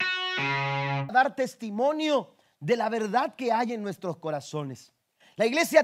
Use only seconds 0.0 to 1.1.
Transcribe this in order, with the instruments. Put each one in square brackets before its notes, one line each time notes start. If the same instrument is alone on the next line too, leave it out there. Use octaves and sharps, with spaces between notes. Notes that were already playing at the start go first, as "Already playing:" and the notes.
[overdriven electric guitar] F#4
C#3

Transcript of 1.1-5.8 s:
a dar testimonio de la verdad que hay en nuestros corazones. La iglesia